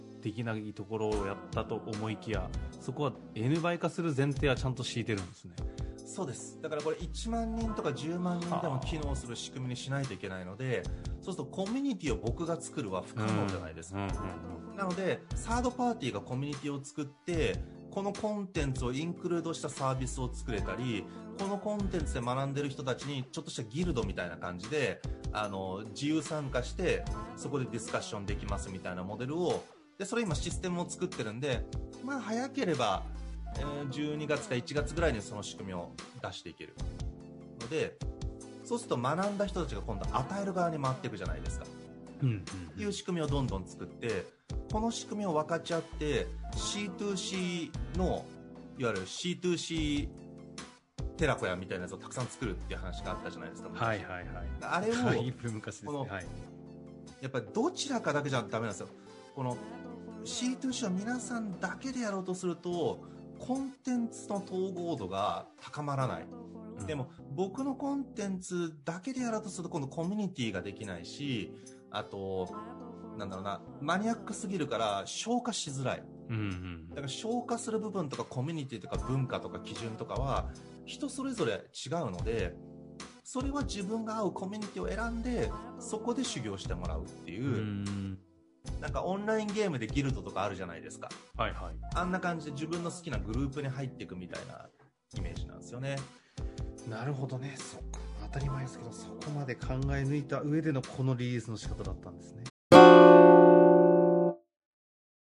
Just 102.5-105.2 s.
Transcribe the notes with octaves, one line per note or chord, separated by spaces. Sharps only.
F3 D4 F#4